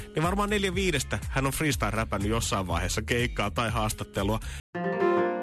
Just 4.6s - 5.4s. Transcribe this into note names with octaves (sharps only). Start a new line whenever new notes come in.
F3
G3
A#3
G3 C4 F4
A#3 D4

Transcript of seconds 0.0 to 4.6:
niin varmaan neljä viidestä hän on freestyle räpännyt jossain vaiheessa keikkaa tai haastattelua.